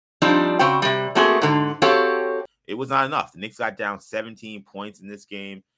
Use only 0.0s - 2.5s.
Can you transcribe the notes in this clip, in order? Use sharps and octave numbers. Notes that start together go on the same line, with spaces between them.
F3 G3 C4 D4 D#4
C#3 C4 F#4 G5
C3 G3
A3 A#3 C4 F#4 G#4
G#2 D3
C4 F#4 G4 A4 C#5 F5